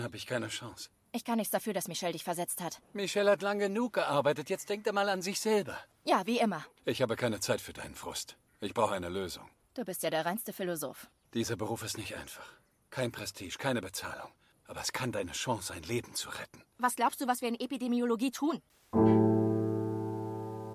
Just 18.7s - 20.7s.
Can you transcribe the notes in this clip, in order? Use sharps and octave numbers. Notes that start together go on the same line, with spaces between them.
A2 F#3 A3 E4 G4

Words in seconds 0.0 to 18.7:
habe ich keine Chance. Ich kann nichts dafür, dass Michelle dich versetzt hat. Michelle hat lang genug gearbeitet. Jetzt denkt er mal an sich selber. Ja, wie immer. Ich habe keine Zeit für deinen Frust. Ich brauche eine Lösung. Du bist ja der reinste Philosoph. Dieser Beruf ist nicht einfach. Kein Prestige, keine Bezahlung. Aber es kann deine Chance, ein Leben zu retten. Was glaubst du, was wir in Epidemiologie tun?